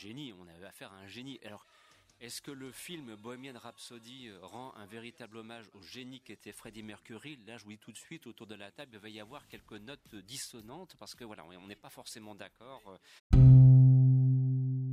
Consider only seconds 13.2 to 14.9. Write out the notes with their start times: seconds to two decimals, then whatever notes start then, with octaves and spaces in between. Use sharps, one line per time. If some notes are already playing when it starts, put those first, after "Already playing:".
13.33 C3